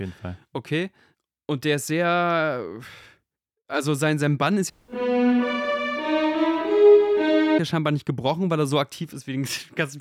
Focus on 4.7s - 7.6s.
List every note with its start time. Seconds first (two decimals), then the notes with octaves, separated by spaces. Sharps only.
4.93 B3
5.43 D5
6.00 D#4
6.35 E4
6.66 G#4
7.17 D#4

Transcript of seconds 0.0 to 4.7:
jeden Fall. Okay. Und der ist sehr. Also sein, sein Bann ist